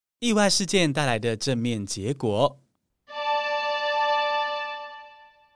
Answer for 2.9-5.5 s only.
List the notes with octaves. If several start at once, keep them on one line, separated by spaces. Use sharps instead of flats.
D5 A5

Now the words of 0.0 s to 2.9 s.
意外事件带来的正面结果。